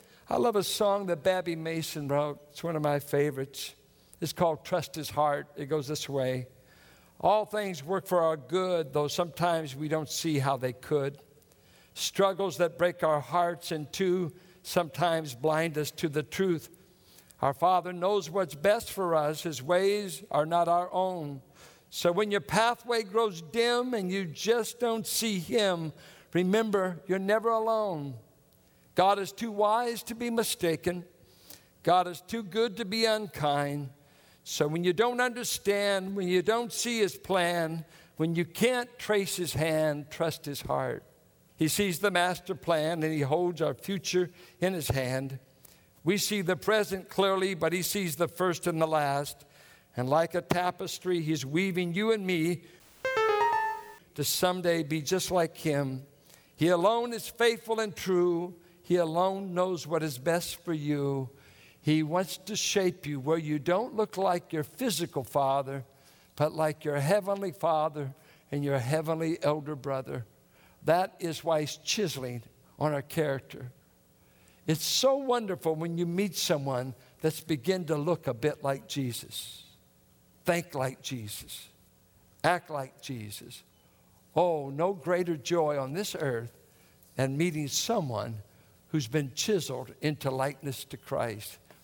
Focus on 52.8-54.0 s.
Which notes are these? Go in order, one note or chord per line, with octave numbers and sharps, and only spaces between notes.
C5
A4
G#4
A#5
A5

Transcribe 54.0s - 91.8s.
to someday be just like him. He alone is faithful and true. He alone knows what is best for you. He wants to shape you where you don't look like your physical father, but like your heavenly father and your heavenly elder brother. That is why he's chiseling on our character. It's so wonderful when you meet someone that's begin to look a bit like Jesus, think like Jesus, act like Jesus. Oh, no greater joy on this earth than meeting someone who's been chiseled into likeness to Christ.